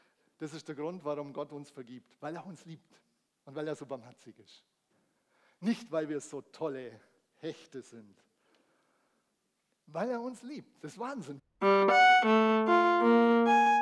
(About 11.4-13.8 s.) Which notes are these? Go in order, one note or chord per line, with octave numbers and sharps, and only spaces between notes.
G3
F#5
A3
F4
A#3
G#5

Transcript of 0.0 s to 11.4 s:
das ist der Grund, warum Gott uns vergibt, weil er uns liebt und weil er so barmherzig ist. Nicht, weil wir so tolle Hechte sind, weil er uns liebt. Das ist Wahnsinn.